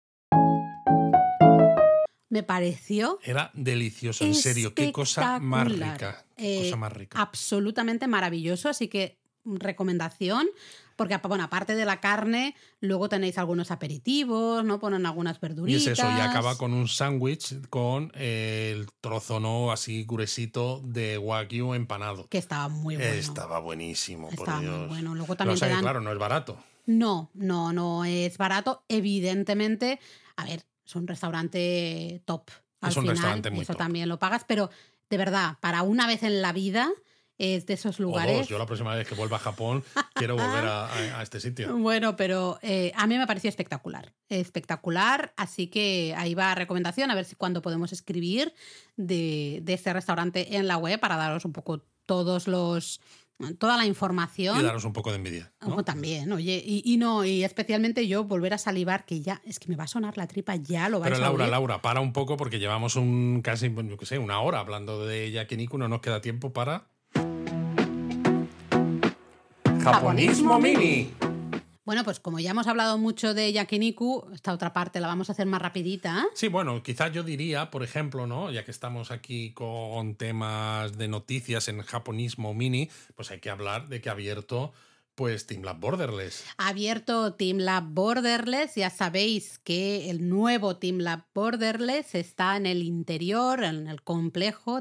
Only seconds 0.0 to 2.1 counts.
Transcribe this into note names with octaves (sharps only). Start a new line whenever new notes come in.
E3 A3 C#4 G#5
E3 A3 C#4 G5
F#5
E3 A3 C#4 F5
E5
D#5